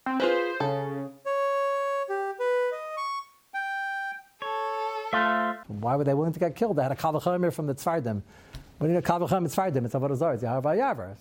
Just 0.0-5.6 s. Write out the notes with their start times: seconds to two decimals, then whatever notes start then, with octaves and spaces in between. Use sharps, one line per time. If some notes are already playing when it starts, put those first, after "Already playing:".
0.06 C4
0.20 F4 G#4 B4 C5
0.60 C#3 A4
1.26 C#5
2.09 G4
2.40 B4
2.72 D#5
2.97 C#6
3.54 G5
4.42 A4 C#5
5.13 A3 F4 C5 E5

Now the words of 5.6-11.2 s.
Why were they willing to get killed? They had a Kavachomer from the Tzfardim. When you a Kavachomer Tzfardim, it's Avodah Zarah, it's Yahav Yavar.